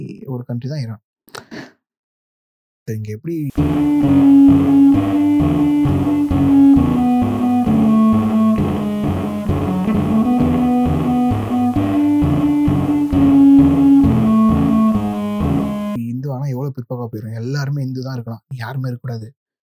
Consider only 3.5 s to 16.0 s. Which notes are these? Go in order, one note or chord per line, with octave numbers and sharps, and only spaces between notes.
E2 D3 D4
F#2 C#3 C#4
F#2 D3
G#2 D4
E2 D3
F#2 C#3
F#2 C#3 C#4
E2 C#3 B3
G#2
F#2 D3 A3
G#2
F#2 D3 G#3
F#2 D3
F#2 D3 F#3
A3
F#2 D3 G#3
A3
B3
E2 D3 B3
E2 D3
G#2
G#2 D4
E2 C#3
F#2 C#3
F#2 D3 C#4
E2 D3
E2 B2 A3
E2 C#3
G#2 G#3
E2 C#3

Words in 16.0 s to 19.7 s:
இந்து ஆனா எவ்வளவு பிற்போக்கா போயிடும் எல்லாருமே இந்து தான் இருக்கணும். யாருமே இருக்கக்கூடாது.